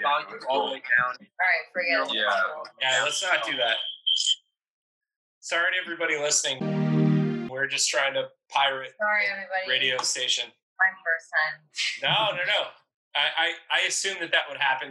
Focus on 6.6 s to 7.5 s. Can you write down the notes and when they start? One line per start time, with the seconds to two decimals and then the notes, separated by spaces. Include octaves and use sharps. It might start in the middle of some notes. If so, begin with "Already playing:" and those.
Already playing: D#3 G3 A#3 D#4 G4
7.17 F4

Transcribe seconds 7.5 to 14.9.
We're just trying to pirate Sorry, everybody. radio station. My first time. No, no, no. I, I, I assume that that would happen.